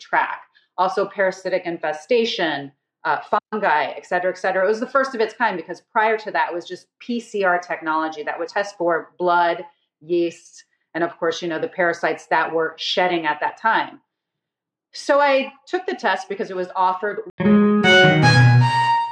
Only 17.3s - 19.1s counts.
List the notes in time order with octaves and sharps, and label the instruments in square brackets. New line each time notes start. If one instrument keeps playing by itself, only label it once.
[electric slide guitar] F#3
G#3
[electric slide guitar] F#3 [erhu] F#5
[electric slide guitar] D#3
[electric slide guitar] B2 [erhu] G#5
[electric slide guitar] B2
[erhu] A#5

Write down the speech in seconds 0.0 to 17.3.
tract. Also, parasitic infestation, uh, fungi, et cetera, et cetera. It was the first of its kind because prior to that, was just PCR technology that would test for blood, yeast, and of course, you know, the parasites that were shedding at that time. So I took the test because it was offered